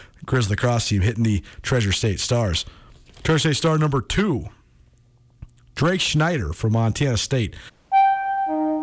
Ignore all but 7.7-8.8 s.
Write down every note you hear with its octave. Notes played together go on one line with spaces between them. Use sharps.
G5
D#4